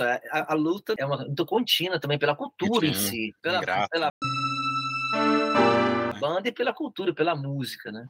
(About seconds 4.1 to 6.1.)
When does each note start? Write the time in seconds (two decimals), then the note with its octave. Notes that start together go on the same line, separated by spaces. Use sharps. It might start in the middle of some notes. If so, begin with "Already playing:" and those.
4.22 C3 C#4 E6
5.13 A3 D4
5.54 F#2 A#2 A3 B3 G4 D5